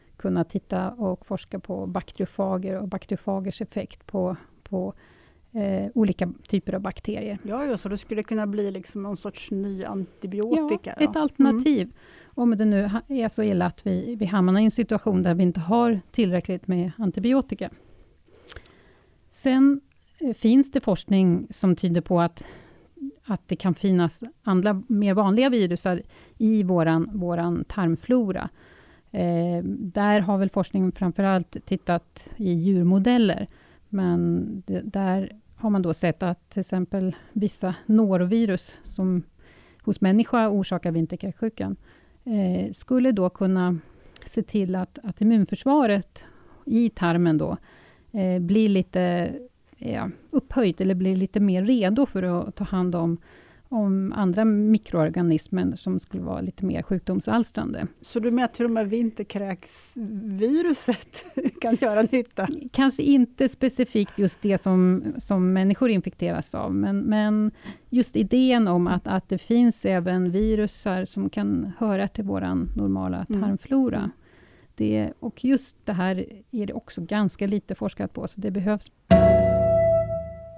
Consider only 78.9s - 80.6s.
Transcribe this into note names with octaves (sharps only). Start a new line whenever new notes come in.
A1 D#2 F#3 E5